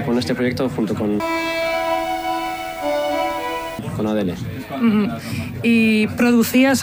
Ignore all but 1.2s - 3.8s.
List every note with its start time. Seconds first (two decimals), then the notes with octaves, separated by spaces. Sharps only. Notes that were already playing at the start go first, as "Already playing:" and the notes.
Already playing: E4
1.36 E5
1.65 F#5
2.23 E4
2.81 D4 F#5
3.10 E4
3.40 E4 B4